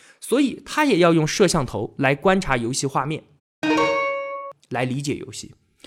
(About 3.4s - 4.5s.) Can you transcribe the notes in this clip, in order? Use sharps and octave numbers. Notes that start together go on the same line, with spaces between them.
D#4
A#4
C#5